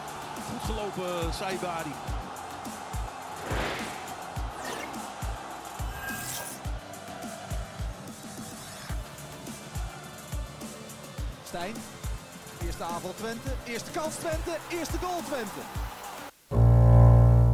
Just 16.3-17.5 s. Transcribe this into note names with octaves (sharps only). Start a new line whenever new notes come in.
A#1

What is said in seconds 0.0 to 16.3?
Goed gelopen Saibari. Stijn. Eerste aanval Twente. Eerste kans Twente. Eerste goal Twente.